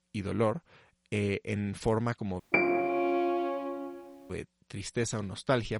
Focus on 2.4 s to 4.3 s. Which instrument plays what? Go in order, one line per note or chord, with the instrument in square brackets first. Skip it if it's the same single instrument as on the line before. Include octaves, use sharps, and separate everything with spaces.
[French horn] C#4 [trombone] F4 [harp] D7